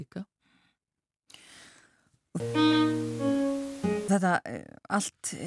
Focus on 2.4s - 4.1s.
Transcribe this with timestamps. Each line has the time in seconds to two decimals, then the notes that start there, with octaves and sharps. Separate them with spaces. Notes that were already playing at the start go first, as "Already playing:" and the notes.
Already playing: A#2 A#3
2.55 D#4
3.19 C#4
3.83 G#3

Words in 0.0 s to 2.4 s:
líka. Og